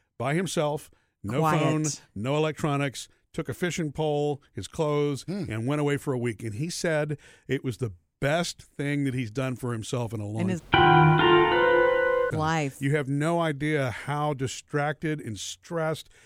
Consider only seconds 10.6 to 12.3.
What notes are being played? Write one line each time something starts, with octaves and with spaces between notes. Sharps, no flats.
D#3 F4 F#5 G5 B5
F4 A4 A#5
B4 C5